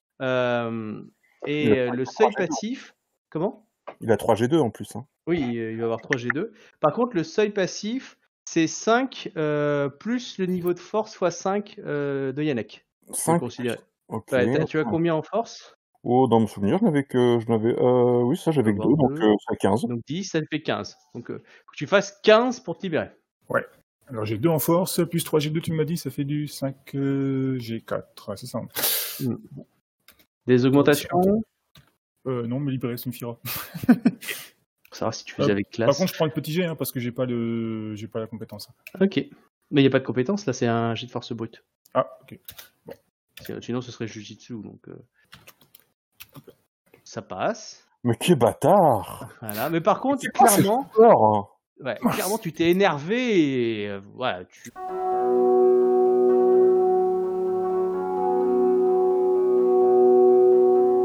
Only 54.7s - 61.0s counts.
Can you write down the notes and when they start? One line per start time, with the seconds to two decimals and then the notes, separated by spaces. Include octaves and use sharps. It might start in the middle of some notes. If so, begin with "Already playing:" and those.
54.76 F#4
54.88 F#3 E4
55.12 B2
55.35 F#3
55.58 B2
55.82 F#3
56.06 B2
56.29 F#3 F#4
56.52 A2
56.76 F#3
57.00 A2
57.23 F#3
57.47 A2
57.63 F#4
57.69 F#3 E4
57.93 F#2 C#4
58.17 F#3 B3
58.40 F#2 B3
58.64 F#3
58.87 F#2
59.10 F#3
59.35 B2
59.58 F#3
59.81 B2
60.05 F#3
60.28 B2
60.52 F#3
60.75 F#2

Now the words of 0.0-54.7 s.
Euh, et Il euh, le seuil 3G2. passif, comment? Il a 3G2 en plus. Hein. Oui, il il va avoir 3 G2. Par contre, le seuil passif, c'est 5 euh, plus le niveau de force x 5 euh, de Yannick. C'est 5. considéré. Ouais, tu as combien en force? Oh, dans mon souvenir, je n'avais que. Je n'avais, euh, oui, ça, j'avais que Avoir 2, donc euh, c'est 15. Donc 10, ça fait 15. Donc euh, faut que tu fasses 15 pour te libérer. Alors, j'ai 2 en force, plus 3 G2, tu m'as dit, ça fait du 5 euh, G4. C'est ça. Des augmentations? Euh, non, me libérer, ça me fera. Pour savoir si tu faisais Euh, avec Par classe. contre, je prends le petit G, hein, parce que j'ai pas le, j'ai pas la compétence. Ok. Mais il n'y a pas de compétence, là c'est un jet de force brute. Ah, ok. Sinon- Sinon ce serait Jujitsu. Donc euh, ça passe. Mais quel bâtard Voilà. Mais par contre, ce clairement, sport Ouais, clairement, tu t'es énervé et euh, voilà, tu